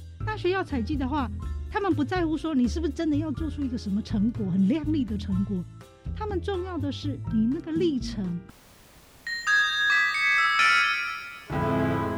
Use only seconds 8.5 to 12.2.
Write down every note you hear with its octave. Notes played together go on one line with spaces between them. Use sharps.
A#6
D#6 G6 G#6
D6 B6
C#7
E6
E6 F6 A6 D7 D#7
D1 F2 G#3 E4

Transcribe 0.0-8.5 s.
大学要采集的话。他们不在乎说你是不是真的要做出一个什么成果，很亮丽的成果。他们重要的是你那个历程，